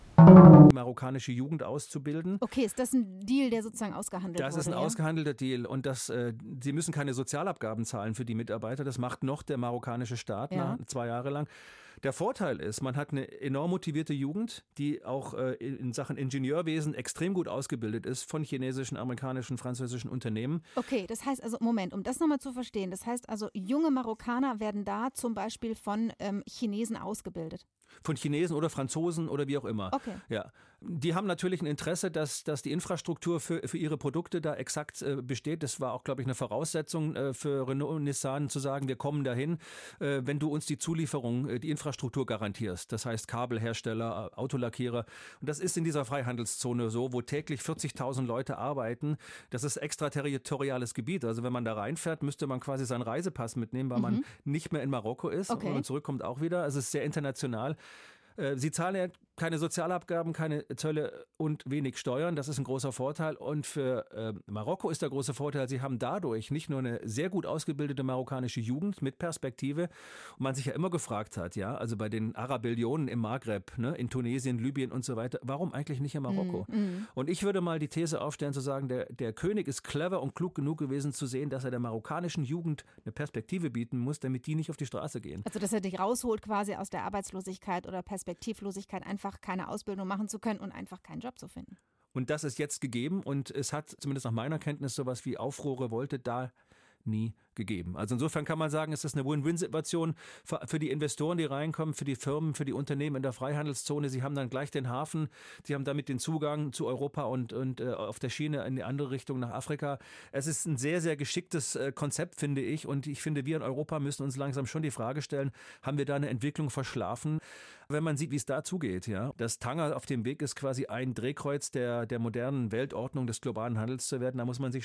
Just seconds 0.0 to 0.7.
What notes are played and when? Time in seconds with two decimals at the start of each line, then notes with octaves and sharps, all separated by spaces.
0.18 E3
0.27 F#3
0.36 F3
0.45 D#3
0.53 D3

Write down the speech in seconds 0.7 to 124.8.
marokkanische Jugend auszubilden. Okay, ist das ein Deal, der sozusagen ausgehandelt das wurde? Das ist ein ja? ausgehandelter Deal. Und das, äh, sie müssen keine Sozialabgaben zahlen für die Mitarbeiter. Das macht noch der marokkanische Staat ja. nach, zwei Jahre lang. Der Vorteil ist, man hat eine enorm motivierte Jugend, die auch äh, in Sachen Ingenieurwesen extrem gut ausgebildet ist von chinesischen, amerikanischen, französischen Unternehmen. Okay, das heißt also, Moment, um das nochmal zu verstehen, das heißt also, junge Marokkaner werden da zum Beispiel von ähm, Chinesen ausgebildet. Von Chinesen oder Franzosen oder wie auch immer. Okay. Ja. Die haben natürlich ein Interesse, dass, dass die Infrastruktur für, für ihre Produkte da exakt äh, besteht. Das war auch, glaube ich, eine Voraussetzung äh, für Renault und Nissan zu sagen, wir kommen dahin, äh, wenn du uns die Zulieferung, äh, die Infrastruktur garantierst. Das heißt Kabelhersteller, äh, Autolackierer. Und das ist in dieser Freihandelszone so, wo täglich 40.000 Leute arbeiten. Das ist extraterritoriales Gebiet. Also wenn man da reinfährt, müsste man quasi seinen Reisepass mitnehmen, weil mhm. man nicht mehr in Marokko ist. Okay. Und man zurückkommt auch wieder. Also es ist sehr international. Äh, sie zahlen ja keine Sozialabgaben, keine Zölle und wenig Steuern. Das ist ein großer Vorteil. Und für äh, Marokko ist der große Vorteil, sie haben dadurch nicht nur eine sehr gut ausgebildete marokkanische Jugend mit Perspektive, und man sich ja immer gefragt hat, ja, also bei den Arabillionen im Maghreb, ne, in Tunesien, Libyen und so weiter, warum eigentlich nicht in Marokko? Mm, mm. Und ich würde mal die These aufstellen, zu sagen, der, der König ist clever und klug genug gewesen zu sehen, dass er der marokkanischen Jugend eine Perspektive bieten muss, damit die nicht auf die Straße gehen. Also, dass er dich rausholt quasi aus der Arbeitslosigkeit oder Perspektivlosigkeit einfach einfach keine Ausbildung machen zu können und einfach keinen Job zu finden. Und das ist jetzt gegeben und es hat zumindest nach meiner Kenntnis sowas wie Aufruhr, Revolte da nie gegeben. Also insofern kann man sagen, es ist eine Win-Win-Situation für die Investoren, die reinkommen, für die Firmen, für die Unternehmen in der Freihandelszone. Sie haben dann gleich den Hafen, sie haben damit den Zugang zu Europa und, und äh, auf der Schiene in die andere Richtung nach Afrika. Es ist ein sehr, sehr geschicktes äh, Konzept, finde ich. Und ich finde, wir in Europa müssen uns langsam schon die Frage stellen, haben wir da eine Entwicklung verschlafen? Wenn man sieht, wie es da zugeht, ja, dass Tanger auf dem Weg ist, quasi ein Drehkreuz der, der modernen Weltordnung des globalen Handels zu werden, da muss man sich